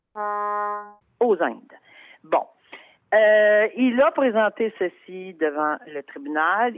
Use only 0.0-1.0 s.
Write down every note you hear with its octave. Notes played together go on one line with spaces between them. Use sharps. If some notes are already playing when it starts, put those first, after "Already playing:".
G#3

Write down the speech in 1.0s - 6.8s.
aux Indes. Bon. Euh, il a présenté ceci devant le tribunal.